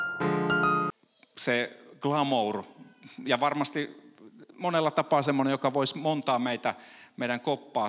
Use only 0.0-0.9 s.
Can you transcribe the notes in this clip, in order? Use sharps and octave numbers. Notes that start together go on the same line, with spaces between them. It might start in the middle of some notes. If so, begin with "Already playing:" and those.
Already playing: F6
D3 F3 G#3
F6
D#6